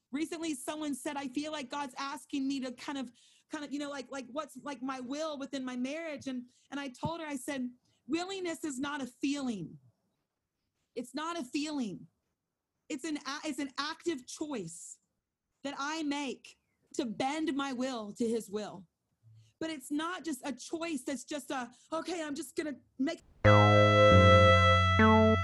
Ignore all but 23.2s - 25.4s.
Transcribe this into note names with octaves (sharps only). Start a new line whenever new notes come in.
G#2 C5 E5
F#2
A3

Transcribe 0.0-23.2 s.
Recently, someone said, I feel like God's asking me to kind of, kind of, you know, like, like what's like my will within my marriage. And, and I told her, I said, willingness is not a feeling. It's not a feeling. It's an, it's an active choice that I make to bend my will to his will. But it's not just a choice that's just a, okay, I'm just going to make